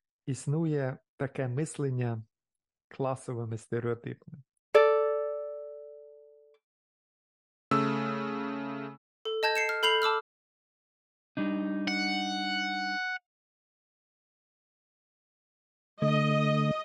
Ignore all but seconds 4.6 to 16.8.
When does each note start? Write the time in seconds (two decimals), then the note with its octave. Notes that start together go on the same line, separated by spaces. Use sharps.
4.74 A4 D5
7.71 C#3 A3 E6
9.25 A4
9.43 D#5 A5 G6 G#6
9.55 C7 C#7 E7
9.69 F6
9.83 A4 B5 G6 C7 F7 F#7
10.02 A5 D6 E6 F6
11.37 G3 D4 D#4
11.88 F#5
16.02 D3 A3 D#5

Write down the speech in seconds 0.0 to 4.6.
існує таке мислення класовими стереотипами,